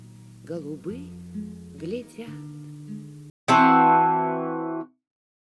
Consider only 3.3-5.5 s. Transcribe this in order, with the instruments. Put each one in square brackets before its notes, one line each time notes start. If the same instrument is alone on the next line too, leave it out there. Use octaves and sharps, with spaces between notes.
[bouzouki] E3 C4 F#4 A5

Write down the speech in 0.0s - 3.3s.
глядят, глядят.